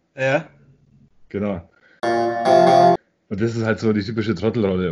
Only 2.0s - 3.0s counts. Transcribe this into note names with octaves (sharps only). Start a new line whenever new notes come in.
A#2
C3 F3
C3 F3